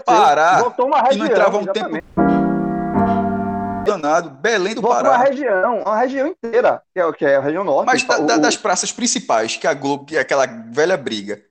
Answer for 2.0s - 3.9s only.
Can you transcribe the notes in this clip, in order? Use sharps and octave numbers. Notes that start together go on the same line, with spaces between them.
E3 G3 A#3 C#4
G2 G3 A#3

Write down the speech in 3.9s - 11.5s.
danado. Belém do Voltou uma Pará. região, uma região inteira, que é, que é a região norte. Mas O- da- o- das praças principais, que a Globo, que é aquela velha briga,